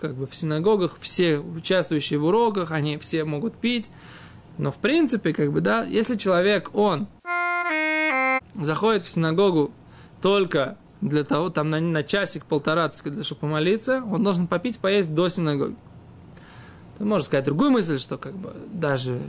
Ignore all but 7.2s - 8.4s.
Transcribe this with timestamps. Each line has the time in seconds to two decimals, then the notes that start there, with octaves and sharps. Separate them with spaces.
7.27 F4
7.64 F4
7.69 D#4
8.11 C4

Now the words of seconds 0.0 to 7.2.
как бы в синагогах, все участвующие в уроках, они все могут пить. Но, в принципе, как бы, да, если человек, он